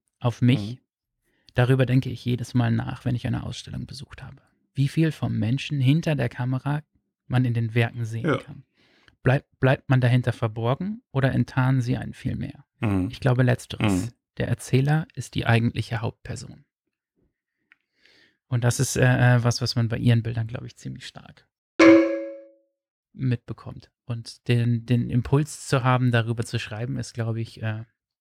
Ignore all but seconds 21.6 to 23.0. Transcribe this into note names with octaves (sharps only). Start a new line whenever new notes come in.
E4 C5 C#5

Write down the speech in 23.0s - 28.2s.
mitbekommt. Und den, den Impuls zu haben, darüber zu schreiben, ist, glaube ich, äh,